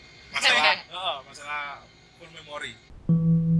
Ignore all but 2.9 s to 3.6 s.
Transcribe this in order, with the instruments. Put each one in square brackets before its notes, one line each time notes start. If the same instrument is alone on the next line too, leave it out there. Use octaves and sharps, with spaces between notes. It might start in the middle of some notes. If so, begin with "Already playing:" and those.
[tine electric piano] E3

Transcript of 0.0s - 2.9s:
masalah eh, masalah full memory